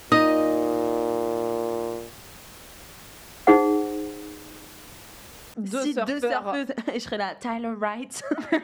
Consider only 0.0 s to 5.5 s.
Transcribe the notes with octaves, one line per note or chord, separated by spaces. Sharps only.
A#2 D#4 D#5
D#4 G#4 C5 F#5